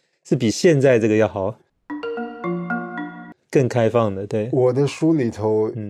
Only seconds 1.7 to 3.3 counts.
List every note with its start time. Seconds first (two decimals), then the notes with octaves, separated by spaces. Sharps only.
1.90 D4
2.03 A#4
2.17 A#3
2.44 F3 F4
2.70 A#3
2.98 D4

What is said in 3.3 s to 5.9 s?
更开放的。对，我的书里头